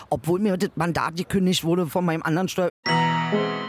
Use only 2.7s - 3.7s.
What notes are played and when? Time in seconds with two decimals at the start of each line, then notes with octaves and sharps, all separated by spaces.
2.86 B2 E3 A#5 B6 F#7
3.32 G#3 C4 C6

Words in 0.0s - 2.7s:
Obwohl mir das Mandat gekündigt wurde von meinem anderen Steuer.